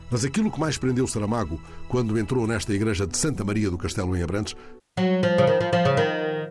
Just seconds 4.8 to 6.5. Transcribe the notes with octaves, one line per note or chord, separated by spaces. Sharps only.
F#3
F3
C#3
D#3
F3
F3
C#3
D#3